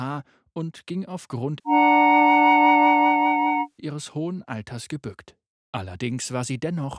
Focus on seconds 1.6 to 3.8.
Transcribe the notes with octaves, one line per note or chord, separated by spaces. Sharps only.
D4 F#5 A#5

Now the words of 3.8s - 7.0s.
ihres hohen Alters gebückt. Allerdings war sie dennoch